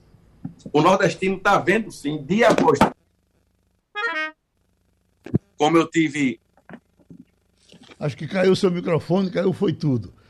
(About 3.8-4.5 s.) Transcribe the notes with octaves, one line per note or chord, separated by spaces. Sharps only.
G#4
A#4
E4
D#4